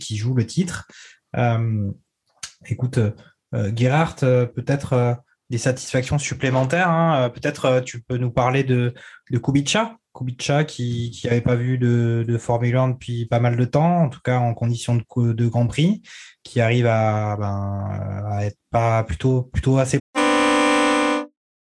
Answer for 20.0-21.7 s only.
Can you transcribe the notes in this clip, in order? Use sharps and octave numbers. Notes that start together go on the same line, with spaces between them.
B3 C4 D4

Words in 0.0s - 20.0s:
qui joue le titre. écoute, Gerhardt, peut-être des satisfactions supplémentaires. Hein, peut-être tu peux nous parler de de Kubica? Kubica qui qui avait pas vu de, de Formule 1 depuis pas mal de temps, en tout cas en condition de, de Grand Prix, qui arrive à, ben, à être pas plutôt plutôt assez